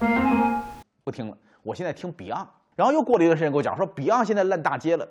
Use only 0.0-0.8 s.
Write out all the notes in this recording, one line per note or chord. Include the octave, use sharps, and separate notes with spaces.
A#3 F5
C4
G#5
A#3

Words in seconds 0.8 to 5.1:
不听了。我现在听 Beyond。然后又过了一段时间，跟我讲说，Beyond 现在烂大街了。